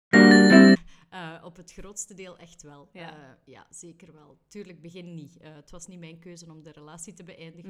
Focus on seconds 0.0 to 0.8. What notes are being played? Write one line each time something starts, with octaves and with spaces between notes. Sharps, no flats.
G3 A#3 D4 F#4 A#6
A6
G3 C4 E4 A6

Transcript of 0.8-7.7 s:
uh, op het grootste deel echt wel. Ja, uh, ja zeker wel. Tuurlijk, begin niet. Uh, het was niet mijn keuze om de relatie te beëindigen.